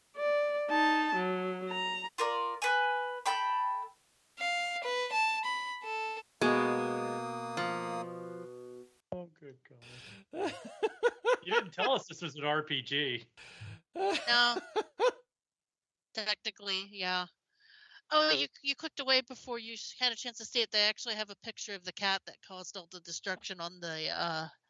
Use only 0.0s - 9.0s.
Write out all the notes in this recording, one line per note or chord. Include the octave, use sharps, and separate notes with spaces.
D5
D#4 A5
F#3
A#5
F4 A#4 D5
B4 G#5
A4 G5 B5
F5
B4
A5
B5
A4
B2 G#3 A#3 B3 D#6
F3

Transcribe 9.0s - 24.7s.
Oh, good God. You didn't tell us this was an RPG. No. Technically, yeah. Oh, you you clicked away before you had a chance to see it. They actually have a picture of the cat that caused all the destruction on the uh,